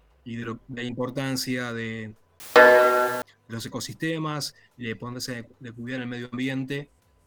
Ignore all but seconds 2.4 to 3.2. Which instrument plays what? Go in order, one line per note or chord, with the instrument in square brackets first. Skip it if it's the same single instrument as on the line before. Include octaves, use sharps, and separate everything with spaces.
[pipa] B2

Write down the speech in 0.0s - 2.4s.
y de, lo- la importancia de,